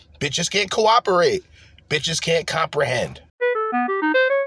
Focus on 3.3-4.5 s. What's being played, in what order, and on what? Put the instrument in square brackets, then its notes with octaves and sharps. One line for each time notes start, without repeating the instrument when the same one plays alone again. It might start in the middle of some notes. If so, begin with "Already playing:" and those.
[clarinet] B4
A4
B3
G4
D#4
C5
C#5